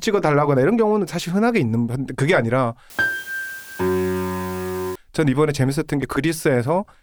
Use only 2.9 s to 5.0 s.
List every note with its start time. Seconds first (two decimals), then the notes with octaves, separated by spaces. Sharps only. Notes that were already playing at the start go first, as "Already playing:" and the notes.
2.99 G6
3.79 F#2